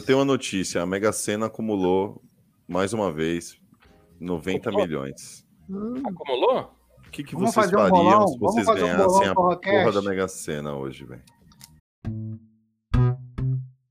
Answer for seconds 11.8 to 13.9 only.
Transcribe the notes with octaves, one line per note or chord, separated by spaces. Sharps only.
A2
B2
C3